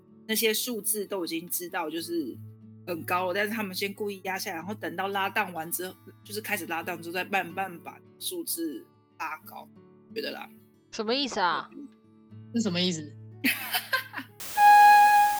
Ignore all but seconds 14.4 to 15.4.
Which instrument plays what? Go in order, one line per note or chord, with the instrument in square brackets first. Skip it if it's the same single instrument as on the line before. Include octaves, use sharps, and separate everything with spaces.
[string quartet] G#5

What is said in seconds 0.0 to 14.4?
那些数字都已经知道就是很高了，但是他们先故意压下来，然后等到拉档完之后，就是开始拉档之后再慢慢把数字拉高，觉得啦。什么意思啊？是什么意思？